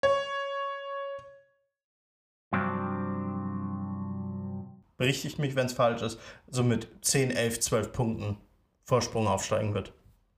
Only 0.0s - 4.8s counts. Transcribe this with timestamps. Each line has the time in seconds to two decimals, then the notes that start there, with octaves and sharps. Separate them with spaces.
0.03 C#5
2.53 G2 C3 F3 F#3 C4 D4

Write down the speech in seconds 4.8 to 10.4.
Berichtigt mich, wenn es falsch ist. So mit 10, 11, 12 Punkten Vorsprung aufsteigen wird.